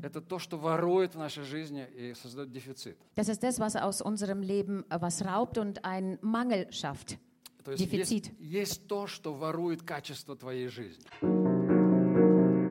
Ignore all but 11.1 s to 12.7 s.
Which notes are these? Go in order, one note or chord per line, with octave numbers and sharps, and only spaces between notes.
D#3 F#3 A#3
C3
D#3 F#3 A#3
C3
D#3 F#3 A#3
C3